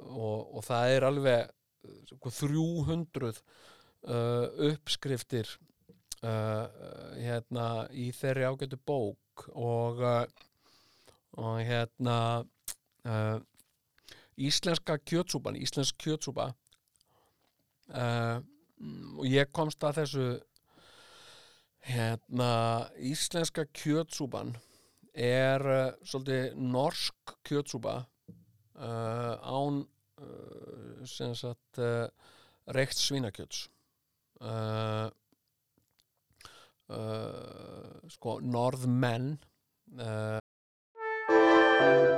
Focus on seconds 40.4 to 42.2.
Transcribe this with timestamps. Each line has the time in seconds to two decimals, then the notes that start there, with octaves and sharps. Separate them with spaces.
40.98 A4
41.29 E4 A4 C5 D5 G5 A5
41.80 C#3 F4 G4 B4 E5